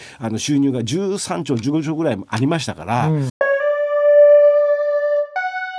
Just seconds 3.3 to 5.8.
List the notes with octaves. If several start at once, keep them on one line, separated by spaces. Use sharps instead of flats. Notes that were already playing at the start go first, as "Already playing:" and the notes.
C#5
D5
F#5